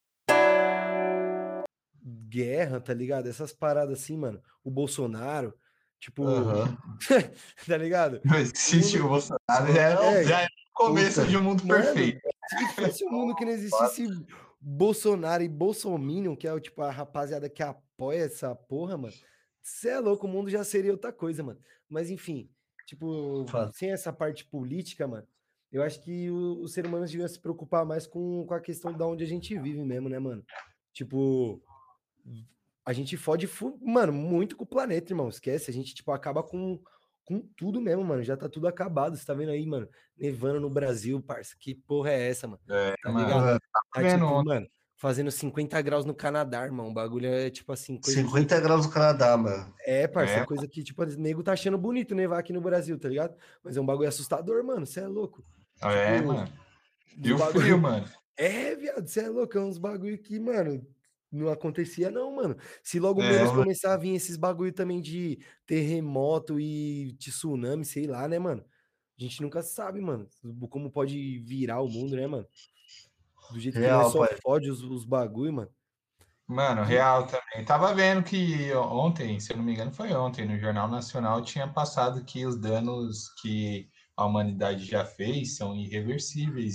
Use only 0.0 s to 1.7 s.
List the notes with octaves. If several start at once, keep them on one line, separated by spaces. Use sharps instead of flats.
F#3 D4 E4